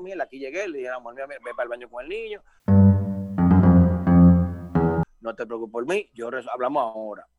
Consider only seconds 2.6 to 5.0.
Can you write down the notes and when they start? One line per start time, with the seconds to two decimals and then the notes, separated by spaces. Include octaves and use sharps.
2.68 G2
3.38 F2
3.51 F#2
3.63 F2
4.07 F2
4.75 E2